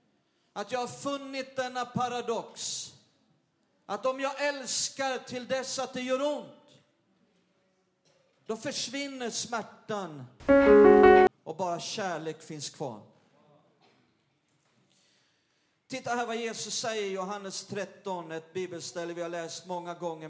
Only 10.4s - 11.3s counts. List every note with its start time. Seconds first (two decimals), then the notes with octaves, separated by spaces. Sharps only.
10.49 C#4
10.66 G#3
10.84 F#4
11.03 F#4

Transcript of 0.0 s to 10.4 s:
Att jag har funnit denna paradox. Att om jag älskar till dess att det gör ont då försvinner smärtan